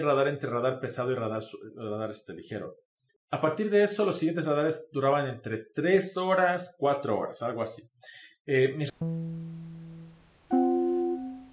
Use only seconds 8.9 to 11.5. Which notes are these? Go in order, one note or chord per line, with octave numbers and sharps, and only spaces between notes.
E3
C4 F4 F#5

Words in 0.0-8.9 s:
el radar entre radar pesado y radar, radar este, ligero. A partir de eso, los siguientes radares duraban entre 3 horas, 4 horas, algo así. Eh, mis